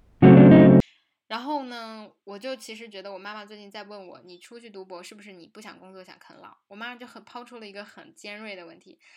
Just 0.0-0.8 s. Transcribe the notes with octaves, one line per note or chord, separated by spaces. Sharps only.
C#3 F#3 A3 C4 F#4
D4
D#4